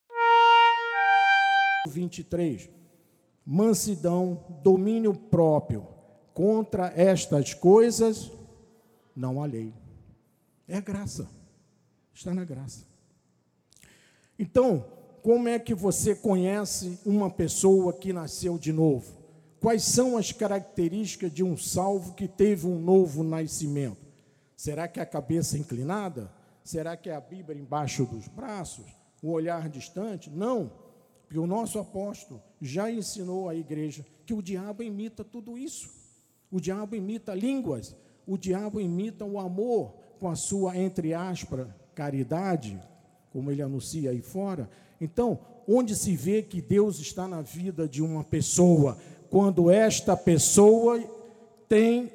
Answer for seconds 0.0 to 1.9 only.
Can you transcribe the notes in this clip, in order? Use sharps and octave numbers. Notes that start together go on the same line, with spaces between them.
A#4
G5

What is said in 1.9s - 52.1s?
23. Mansidão, domínio próprio. Contra estas coisas não há lei. É graça. Está na graça. Então, como é que você conhece uma pessoa que nasceu de novo? Quais são as características de um salvo que teve um novo nascimento? Será que é a cabeça inclinada? Será que é a Bíblia embaixo dos braços? O olhar distante? Não, porque o nosso apóstolo já ensinou à igreja que o diabo imita tudo isso. O diabo imita línguas, o diabo imita o amor, com a sua, entre aspas, caridade, como ele anuncia aí fora. Então, onde se vê que Deus está na vida de uma pessoa, quando esta pessoa tem